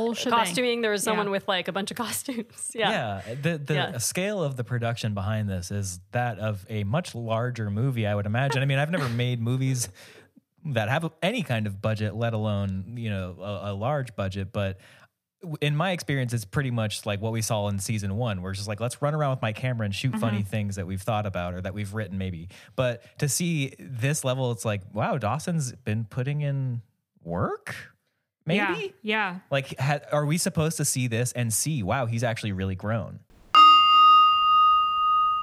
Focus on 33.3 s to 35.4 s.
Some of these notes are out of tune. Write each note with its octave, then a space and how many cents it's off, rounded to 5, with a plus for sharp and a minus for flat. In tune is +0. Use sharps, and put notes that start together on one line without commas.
D#6 +0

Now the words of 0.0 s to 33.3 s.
whole shebang. Costuming. There was someone Yeah. with like a bunch of costumes. Yeah. Yeah, the the Yeah. scale of the production behind this is that of a much larger movie, I would imagine. I mean, I've never made movies that have any kind of budget, let alone you know a, a large budget, but. In my experience, it's pretty much like what we saw in season one, where it's just like, let's run around with my camera and shoot funny mm-hmm. things that we've thought about or that we've written, maybe. But to see this level, it's like, wow, Dawson's been putting in work, maybe. Yeah, yeah. Like, ha- are we supposed to see this and see, wow, he's actually really grown?